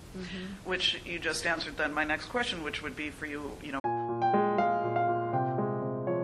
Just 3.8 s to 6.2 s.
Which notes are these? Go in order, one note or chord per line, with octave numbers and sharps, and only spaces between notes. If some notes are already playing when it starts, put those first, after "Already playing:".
A#2 G#5
A#2
G5
G#3
G#3 F5
A#2
F5
A#2
C3 G5
G#3
C3
F3 C#5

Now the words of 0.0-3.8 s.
Mhm. Which you just answered then my next question, which would be for you, you know,